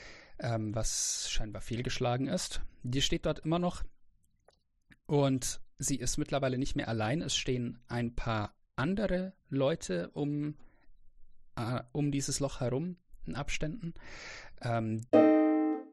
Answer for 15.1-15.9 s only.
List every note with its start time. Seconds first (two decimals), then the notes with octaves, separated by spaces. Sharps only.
15.13 C4 D#4 A4 D#5